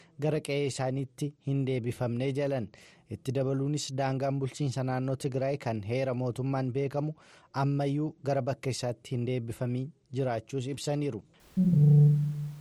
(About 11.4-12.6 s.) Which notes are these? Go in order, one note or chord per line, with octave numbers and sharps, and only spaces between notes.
F#3
F3
D3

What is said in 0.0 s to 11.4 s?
gara qe'ee isaaniitti hin deebifamnee jalan itti dabaluunis daangaan bulchiinsa naannoo Tigraay kan heera mootummaan beekamu ammayyuu gara bakka isaatti hin deebifamiin jiraachuus ibsaniiru.